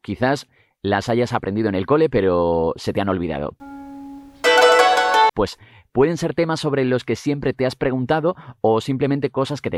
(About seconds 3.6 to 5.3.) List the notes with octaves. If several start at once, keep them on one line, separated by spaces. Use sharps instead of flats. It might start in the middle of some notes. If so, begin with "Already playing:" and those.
Already playing: C#4
A3 E4 A4 B4 E5
F#5
B4 E5
E5
C#5 F#5
C#5 F#5
A4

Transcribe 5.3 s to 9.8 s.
Pues pueden ser temas sobre los que siempre te has preguntado o simplemente cosas que te